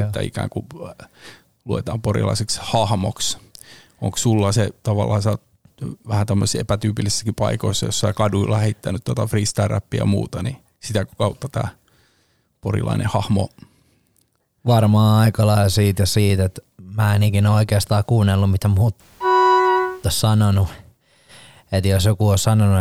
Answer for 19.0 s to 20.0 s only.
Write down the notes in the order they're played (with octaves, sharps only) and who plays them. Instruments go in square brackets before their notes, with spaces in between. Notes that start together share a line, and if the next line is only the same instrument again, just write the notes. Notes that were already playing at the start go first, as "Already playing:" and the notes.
[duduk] F#4 [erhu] B5